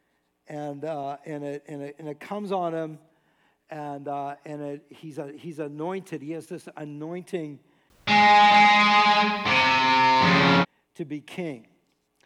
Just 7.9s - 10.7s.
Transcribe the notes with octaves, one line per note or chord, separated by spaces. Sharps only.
G#3
G#3
C3
F2 C#3